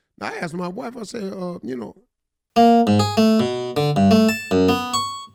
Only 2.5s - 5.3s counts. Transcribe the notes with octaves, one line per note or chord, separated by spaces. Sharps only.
A#3
G#2
G#4
A3
B2
D3
G2
A3
A5
F#2
B3
C#6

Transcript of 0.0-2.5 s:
Now, I asked my wife, I said, uh, you know,